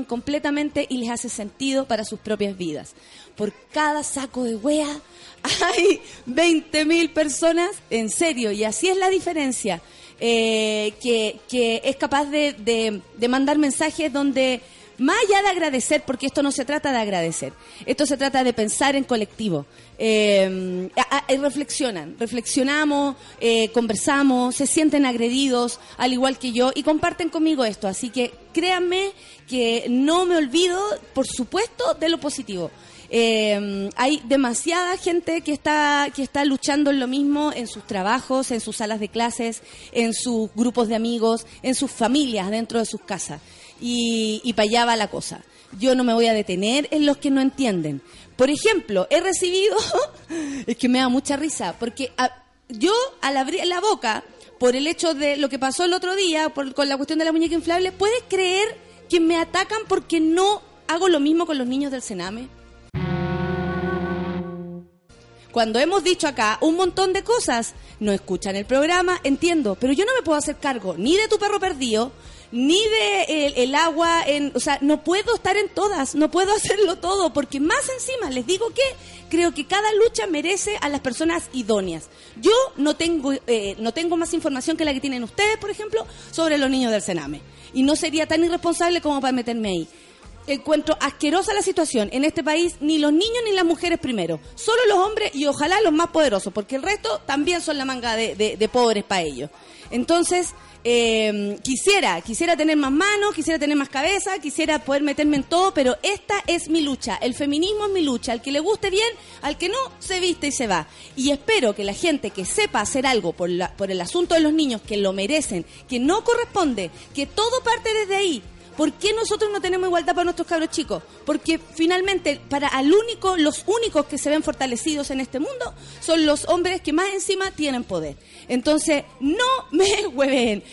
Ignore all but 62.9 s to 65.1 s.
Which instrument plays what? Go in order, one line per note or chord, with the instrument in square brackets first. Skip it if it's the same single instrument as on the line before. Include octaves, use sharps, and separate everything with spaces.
[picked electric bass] E1 D3 C#4 [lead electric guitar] E2 F#3 [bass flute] F3 [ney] F#4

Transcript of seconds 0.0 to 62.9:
completamente y les hace sentido para sus propias vidas. Por cada saco de wea hay 20.000 personas, en serio, y así es la diferencia, eh, que, que es capaz de, de, de mandar mensajes donde, más allá de agradecer, porque esto no se trata de agradecer, esto se trata de pensar en colectivo. Eh, a- reflexionan, reflexionamos, eh, conversamos, se sienten agredidos, al igual que yo, y comparten conmigo esto. Así que créanme que no me olvido, por supuesto, de lo positivo. Eh, hay demasiada gente que está que está luchando en lo mismo en sus trabajos, en sus salas de clases, en sus grupos de amigos, en sus familias dentro de sus casas. Y, y para allá va la cosa. Yo no me voy a detener en los que no entienden. Por ejemplo, he recibido, es que me da mucha risa, porque yo al abrir la boca, por el hecho de lo que pasó el otro día, por, con la cuestión de la muñeca inflable, ¿puedes creer que me atacan porque no hago lo mismo con los niños del Sename?